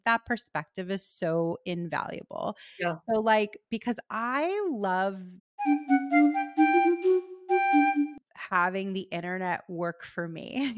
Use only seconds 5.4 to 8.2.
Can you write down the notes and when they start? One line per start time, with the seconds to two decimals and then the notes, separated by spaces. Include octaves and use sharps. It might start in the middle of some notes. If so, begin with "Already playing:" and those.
5.59 G#5
5.65 D4 G5
5.89 C#4 F#5
6.11 D4 F5
6.34 G5
6.57 D#4 G5
6.73 F4
6.84 E4
6.88 F4
7.03 F#4
7.49 F#4 G5
7.73 D4
7.96 D4